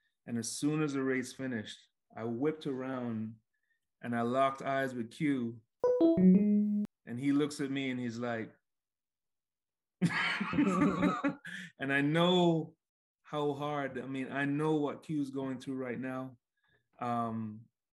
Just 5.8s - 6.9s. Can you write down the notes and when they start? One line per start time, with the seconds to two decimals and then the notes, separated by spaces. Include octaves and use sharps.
5.84 B4
6.01 E4
6.17 F#3
6.35 G#3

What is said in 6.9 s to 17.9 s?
and he looks at me and he's like, and I know how hard. I mean, I know what Q's going through right now, um,